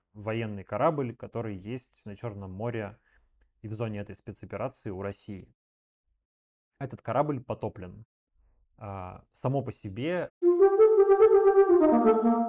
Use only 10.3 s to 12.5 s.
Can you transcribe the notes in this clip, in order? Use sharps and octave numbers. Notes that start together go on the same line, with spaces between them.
F4
G4
A4
G4
G4
A4
G4
G4
G4
F4
D#4
A#3
A3
A#3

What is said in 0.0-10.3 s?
военный корабль, который есть на Черном море и в зоне этой спецоперации у России. Этот корабль потоплен. А, само по себе